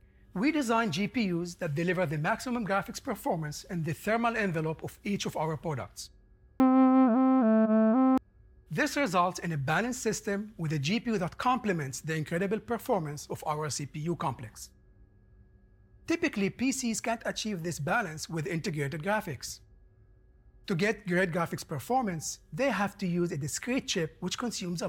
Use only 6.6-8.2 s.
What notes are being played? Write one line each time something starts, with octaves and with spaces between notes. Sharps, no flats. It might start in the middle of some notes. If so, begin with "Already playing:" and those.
Already playing: C4
A3
C4
A3
A3
C4